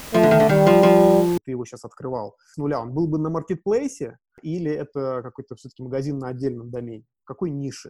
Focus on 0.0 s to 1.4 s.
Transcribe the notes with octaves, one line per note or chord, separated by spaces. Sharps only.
F3 A3
D3
D#3
D3
D#3 G3
F3
F3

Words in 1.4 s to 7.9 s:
бы ты его сейчас открывал с нуля? Он был бы на маркетплейсе, или это какой-то все-таки магазин на отдельном домене? Какой ниши?